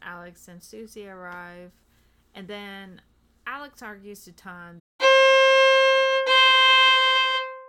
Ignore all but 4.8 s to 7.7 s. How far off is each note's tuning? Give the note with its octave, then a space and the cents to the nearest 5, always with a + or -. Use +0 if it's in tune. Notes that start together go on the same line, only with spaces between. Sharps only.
C5 +30
C5 +0